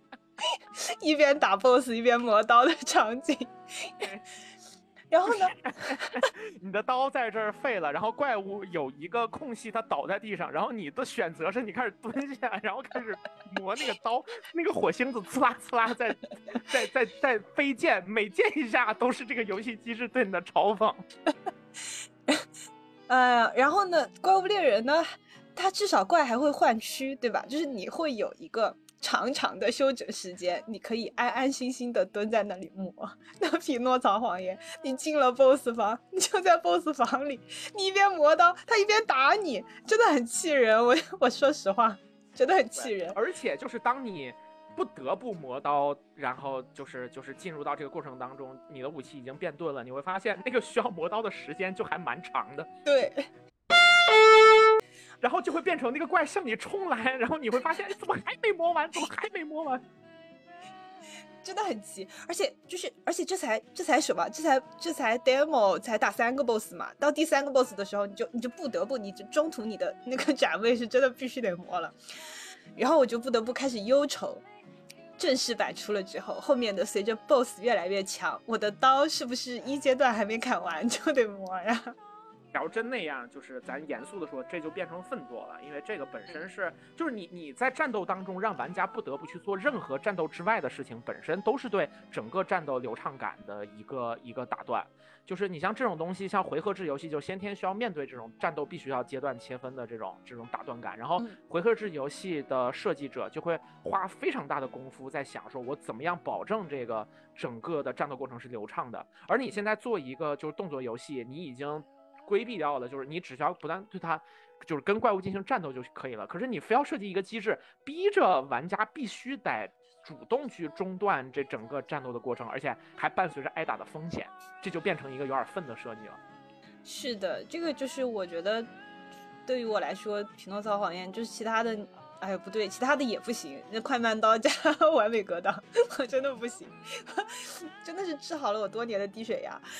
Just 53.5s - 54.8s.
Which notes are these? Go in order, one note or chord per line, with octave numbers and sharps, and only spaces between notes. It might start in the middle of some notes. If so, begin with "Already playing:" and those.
F5
A4